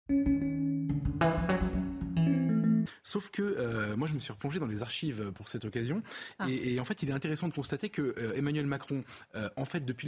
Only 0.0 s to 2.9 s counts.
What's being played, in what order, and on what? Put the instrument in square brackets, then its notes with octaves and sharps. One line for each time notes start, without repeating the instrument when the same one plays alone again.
[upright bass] D#3 [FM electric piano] C#4
[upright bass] D#3 [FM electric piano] C#4
[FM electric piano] C#4
[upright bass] D3
D3
E3
F3
F#3
F#3
F#3
F3
E3
[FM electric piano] C#4
C4
A3
A3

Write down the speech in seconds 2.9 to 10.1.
Sauf que moi, je me suis replongé dans les archives pour cette occasion. Ah. Et, et, en fait, il est intéressant de constater que Emmanuel Macron, en fait, depuis